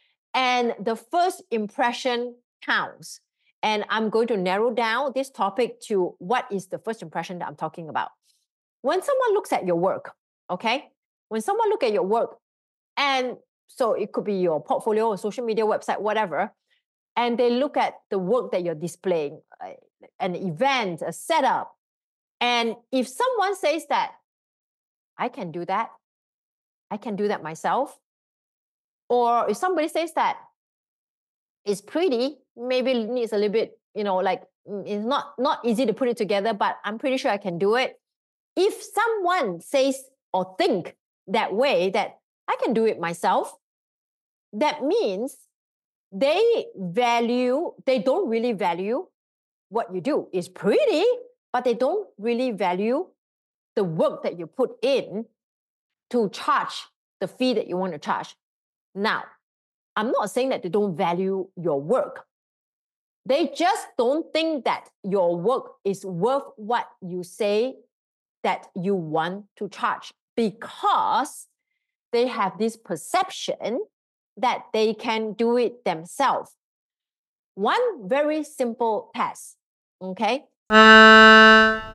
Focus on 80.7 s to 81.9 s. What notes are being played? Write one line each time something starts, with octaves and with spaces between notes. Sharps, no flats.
A3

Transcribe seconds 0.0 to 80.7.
And the first impression counts. And i'm going to narrow down this topic to what is the first impression that i'm talking about. When someone looks at your work okay? When someone look at your work and so it could be your portfolio or social media website whatever and they look at the work that you're displaying an event, a setup. And if someone says that, I can do that, I can do that myself. Or if somebody says that it's pretty, maybe needs a little bit, you know, like mm, it's not not easy to put it together, but I'm pretty sure I can do it. If someone says or think that way that I can do it myself, that means they value, they don't really value what you do is pretty, but they don't really value the work that you put in to charge the fee that you want to charge. Now, I'm not saying that they don't value your work. They just don't think that your work is worth what you say that you want to charge because they have this perception that they can do it themselves. One very simple test Okay.